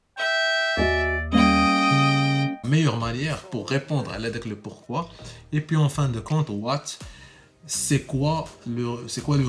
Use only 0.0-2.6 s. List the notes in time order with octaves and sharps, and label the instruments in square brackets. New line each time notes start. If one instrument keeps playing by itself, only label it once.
[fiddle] E5 [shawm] G5
[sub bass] D#2 [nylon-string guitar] F#4 D#5 G#5 [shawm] D5
[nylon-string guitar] G3 A#3 C#4 [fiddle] D#5 G5 [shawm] D#6
[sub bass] C#3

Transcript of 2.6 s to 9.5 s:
meilleure manière pour répondre à داك le pourquoi et puis en fin de compte what c'est quoi le